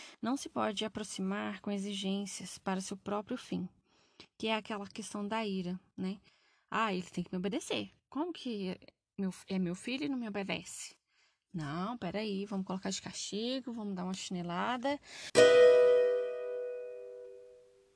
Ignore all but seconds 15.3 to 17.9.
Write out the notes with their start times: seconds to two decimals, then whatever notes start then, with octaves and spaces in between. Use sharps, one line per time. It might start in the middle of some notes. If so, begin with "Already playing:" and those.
15.35 G4 B4 D#5 E5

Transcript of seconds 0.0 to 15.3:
não se pode aproximar com exigências para seu próprio fim, que é aquela questão da ira, né? Ah, ele tem que me obedecer. Como que meu, é meu filho e não me obedece? Não, peraí, vamos colocar de castigo, vamos dar uma chinelada